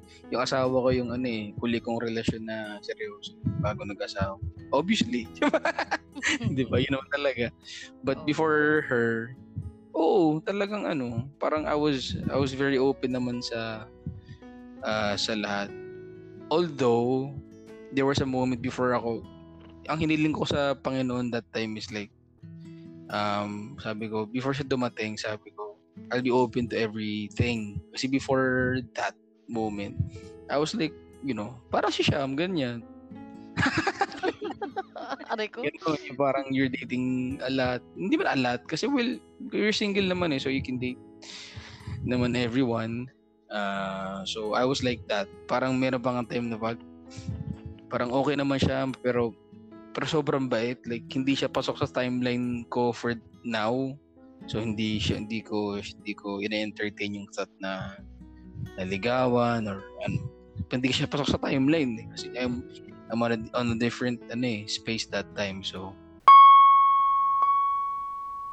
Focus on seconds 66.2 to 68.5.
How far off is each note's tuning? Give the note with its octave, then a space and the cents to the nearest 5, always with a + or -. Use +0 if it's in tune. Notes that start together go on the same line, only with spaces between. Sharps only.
C#6 -10
C#6 +10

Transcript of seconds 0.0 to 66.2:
yung asawa ko yung ano eh, huli kong relasyon na seryoso bago nag-asawa. Obviously. Di ba? Yun naman talaga. But Oo. before her, oo, talagang ano, parang I was, I was very open naman sa, ah, sa lahat. Although, there was a moment before ako, ang hiniling ko sa Panginoon that time is like, um, sabi ko, before siya dumating, sabi ko, I'll be open to everything. Kasi before that moment, I was like, you know, parang si Sham, ganyan. Aray ko. Ko, yung parang you're dating a lot. Hindi ba a lot? Kasi well, you're single naman eh, so you can date naman everyone. Uh, so I was like that. Parang meron pang time na pag parang okay naman siya pero pero sobrang bait like hindi siya pasok sa timeline ko for now so hindi siya hindi ko hindi ko ina-entertain yung thought na naligawan or ano hindi siya pasok sa timeline eh. kasi I'm, I'm on a, on a different ano eh, space that time so